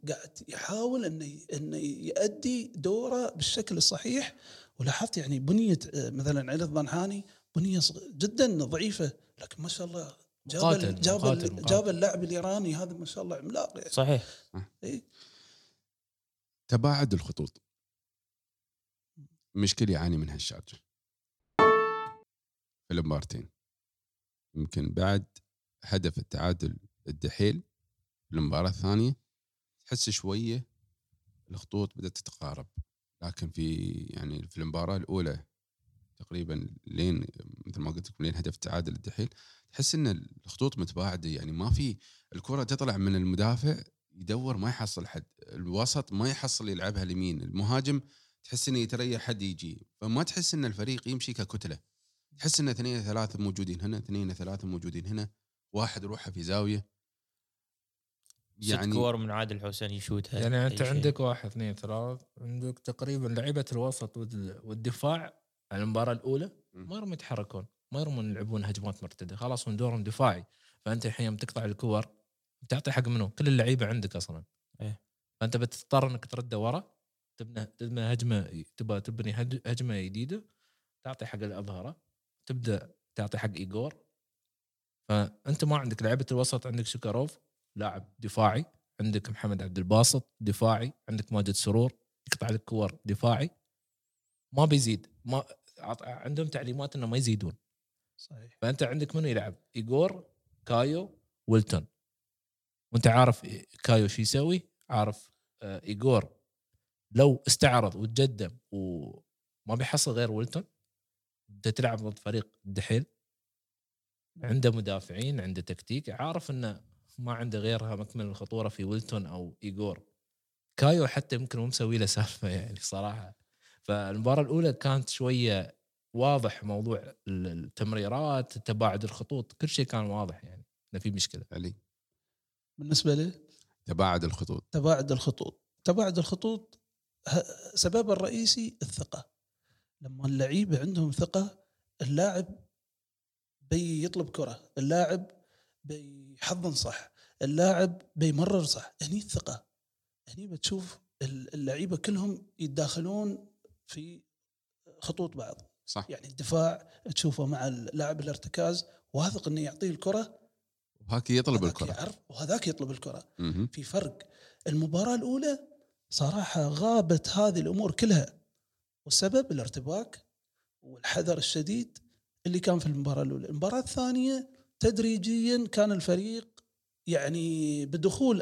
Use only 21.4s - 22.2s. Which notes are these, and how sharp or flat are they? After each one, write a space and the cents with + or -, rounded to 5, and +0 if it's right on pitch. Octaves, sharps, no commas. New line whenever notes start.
A4 +0 A5 +0 C#6 +0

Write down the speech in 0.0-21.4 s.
قاعد يحاول إنه إنه يؤدي دوره بالشكل الصحيح. ولاحظت يعني بنية مثلا علي الضنحاني بنية جدا ضعيفة لكن ما شاء الله جاب مقاتل، جاب مقاتل، مقاتل. جاب اللاعب الإيراني هذا ما شاء الله عملاق يعني. صحيح. إيه. تباعد الخطوط. مشكلة يعاني منها الشارجة